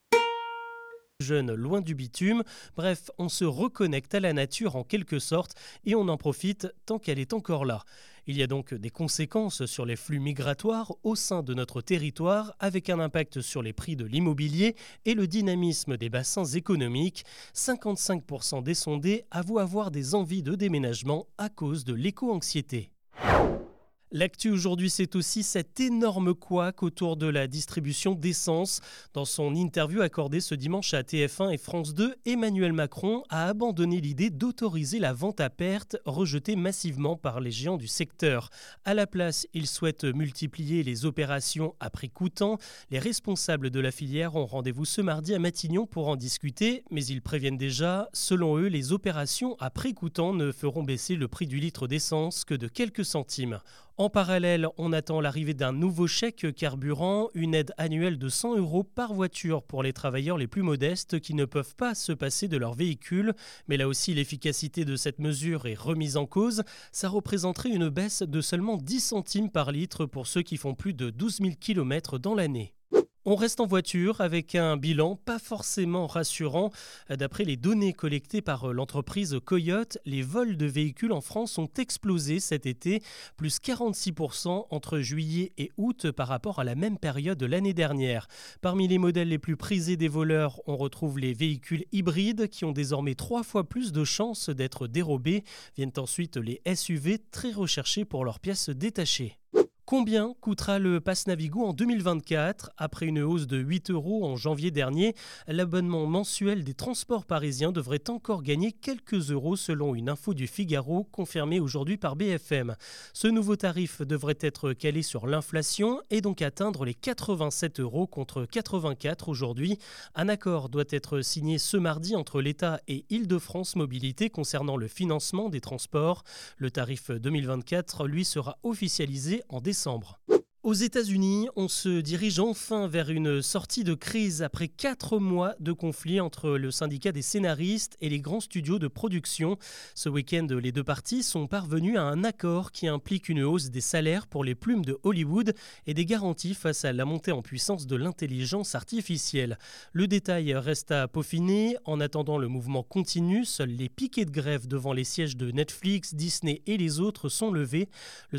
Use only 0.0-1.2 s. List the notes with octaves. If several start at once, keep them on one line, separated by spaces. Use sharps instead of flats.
A#4